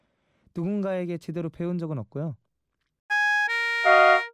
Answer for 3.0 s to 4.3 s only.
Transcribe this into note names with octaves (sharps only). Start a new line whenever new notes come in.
G#5
A#4
F#4 D#5 F5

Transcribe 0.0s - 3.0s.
누군가에게 제대로 배운 적은 없고요.